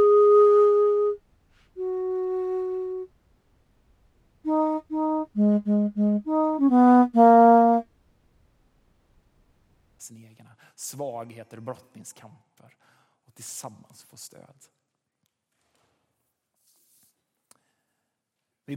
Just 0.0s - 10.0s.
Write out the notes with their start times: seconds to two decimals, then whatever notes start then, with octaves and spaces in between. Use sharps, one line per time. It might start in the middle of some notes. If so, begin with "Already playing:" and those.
Already playing: G#4
1.76 F#4
4.45 D#4
4.90 D#4
5.35 G#3
5.65 G#3
5.95 G#3
6.25 D#4
6.59 C#4
6.69 B3
7.14 A#3